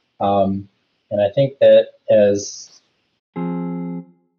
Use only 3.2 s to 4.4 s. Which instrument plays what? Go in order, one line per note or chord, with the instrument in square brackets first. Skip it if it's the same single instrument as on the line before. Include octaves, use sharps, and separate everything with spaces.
[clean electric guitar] F3 C4 G#4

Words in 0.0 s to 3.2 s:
Um, and I think that as